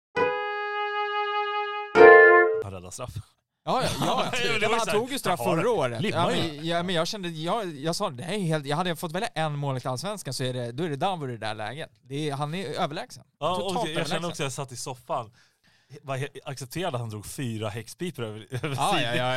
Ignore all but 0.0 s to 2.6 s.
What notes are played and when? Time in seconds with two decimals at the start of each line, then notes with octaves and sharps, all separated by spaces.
0.16 G#4 B4
1.95 F4 A4 A#4 C5 D#5 G5 F6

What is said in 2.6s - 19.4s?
han räddade straff. Ja, ja, ja. Men han tog ju straff förra året. Ja, men, ja, men jag kände, jag, jag sa det, här är helt, jag hade jag fått välja en målvakt i Allsvenskan så är det, då är det Davor i det där läget. Det är, han är överlägsen. Ja, Totalt och jag överlägsen. kände också att jag satt i soffan, var accepterade att han drog fyra häxpipor över, över Ja, sidled- ja, ja, ja.